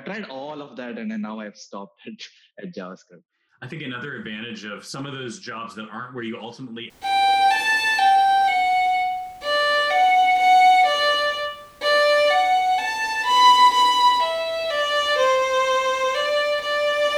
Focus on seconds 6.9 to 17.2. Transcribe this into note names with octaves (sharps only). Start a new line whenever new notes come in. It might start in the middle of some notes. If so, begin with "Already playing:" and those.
G5
A5
G5
F#5
D5
F#5
F#5
D5
D5
F#5
A5
B5
B5
E5
D5
C5
D5
D5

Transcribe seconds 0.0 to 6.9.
tried all of that, and now I've stopped at, at JavaScript. I think another advantage of some of those jobs that aren't where you ultimately